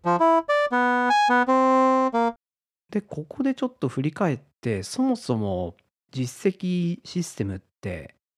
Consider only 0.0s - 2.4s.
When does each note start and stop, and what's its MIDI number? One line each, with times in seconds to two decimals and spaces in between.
0.05 0.16 53
0.20 0.39 64
0.49 0.66 74
0.72 1.09 59
1.10 1.28 80
1.29 1.43 59
1.48 2.07 60
2.14 2.28 58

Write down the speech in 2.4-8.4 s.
で、ここでちょっと振り返って、そもそも実績システムって、